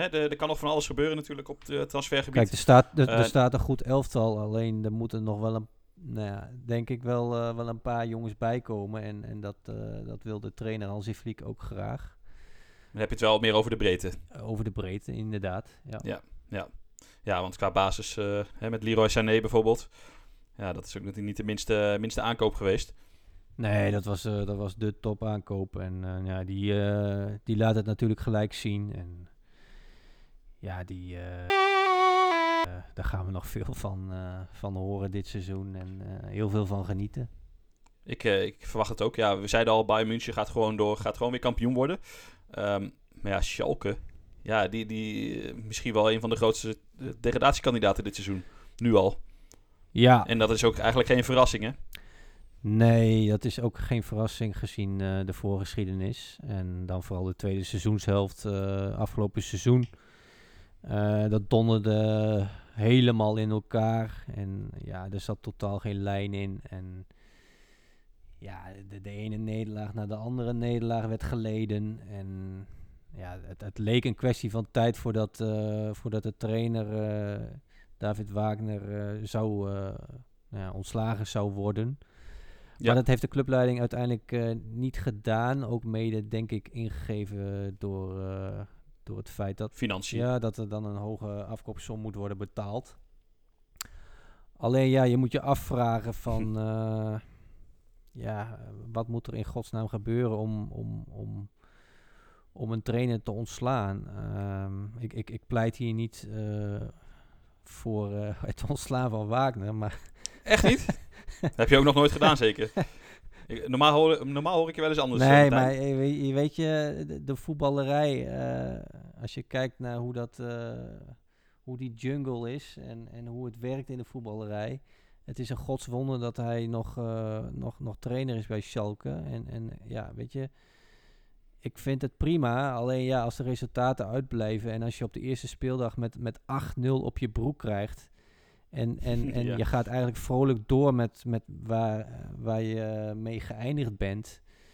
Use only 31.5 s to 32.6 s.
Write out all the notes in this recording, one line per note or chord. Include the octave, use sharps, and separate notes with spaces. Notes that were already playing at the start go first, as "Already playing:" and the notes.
Already playing: G4
F#4
E4